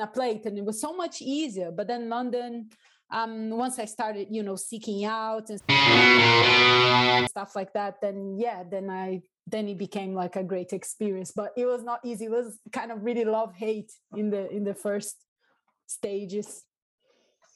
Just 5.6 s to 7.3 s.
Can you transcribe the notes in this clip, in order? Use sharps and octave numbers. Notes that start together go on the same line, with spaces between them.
C#3
A#2
B2
A#2
B2